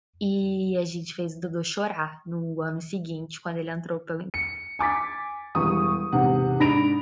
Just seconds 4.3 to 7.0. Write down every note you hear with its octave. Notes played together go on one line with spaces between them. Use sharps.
C#7
G#5 D6 A6 B6
E1 G3 C#6 D#6
E1 G#2 C3 F#5
G#2 D4 B5 A#6 D7 F7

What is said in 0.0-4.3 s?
E a gente fez o Dodô chorar no ano seguinte, quando ele entrou pelo, em